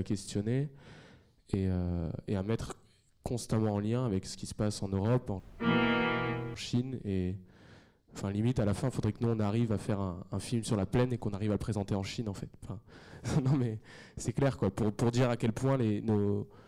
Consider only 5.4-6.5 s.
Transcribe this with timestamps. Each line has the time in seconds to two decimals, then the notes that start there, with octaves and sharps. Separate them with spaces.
5.60 B2 E3 A#3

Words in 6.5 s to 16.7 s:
Chine et, Enfin, limite, à la fin, il faudrait que nous, on arrive à faire un, film sur la plaine et qu'on arrive à le présenter en Chine, en fait. non, mais c'est clair, quoi. Pour, pour, dire à quel point les, nos,